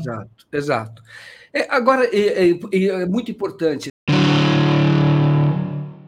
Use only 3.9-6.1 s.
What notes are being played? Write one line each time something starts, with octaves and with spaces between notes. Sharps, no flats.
D3 F#3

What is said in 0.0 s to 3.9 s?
Exato, exato. É, agora, é, é, é, muito importante